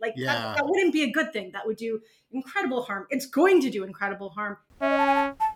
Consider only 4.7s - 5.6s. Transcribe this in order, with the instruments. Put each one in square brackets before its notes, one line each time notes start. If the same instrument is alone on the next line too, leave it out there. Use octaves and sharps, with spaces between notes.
[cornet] C#4 [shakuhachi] E5
[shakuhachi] D#5
A5
G#5
A5
A5